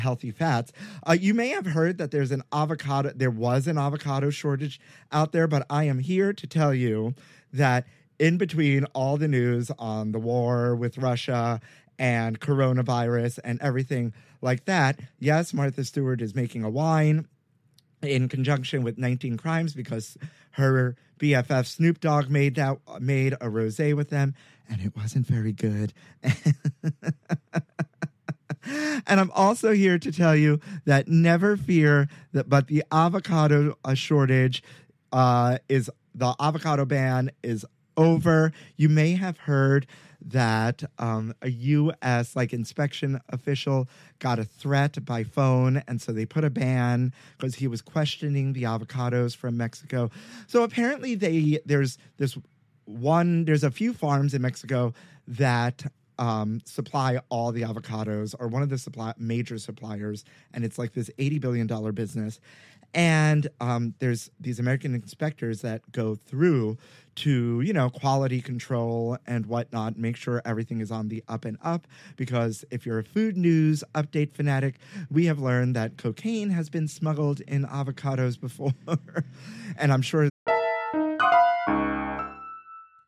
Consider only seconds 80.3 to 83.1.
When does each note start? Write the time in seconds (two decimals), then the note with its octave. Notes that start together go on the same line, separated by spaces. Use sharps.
80.47 A#4 E5 A5
80.94 D#4
81.20 F5 F#5 C6 D6 D#6 F#6
81.32 F5 B5
81.67 C#2 D#4 C#6
82.19 E6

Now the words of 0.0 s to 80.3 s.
healthy fats, uh, you may have heard that there's an avocado, there was an avocado shortage out there, but I am here to tell you that in between all the news on the war with Russia and coronavirus and everything like that, yes, Martha Stewart is making a wine in conjunction with 19 Crimes because her BFF Snoop Dogg made that made a rosé with them and it wasn't very good. and I'm also here to tell you that never fear that but the avocado uh, shortage uh, is the avocado ban is over. You may have heard that um, a U.S. like inspection official got a threat by phone, and so they put a ban because he was questioning the avocados from Mexico. So apparently, they there's this one there's a few farms in Mexico that um, supply all the avocados, or one of the supply major suppliers, and it's like this eighty billion dollar business. And um, there's these American inspectors that go through to, you know, quality control and whatnot, make sure everything is on the up and up. Because if you're a food news update fanatic, we have learned that cocaine has been smuggled in avocados before. and I'm sure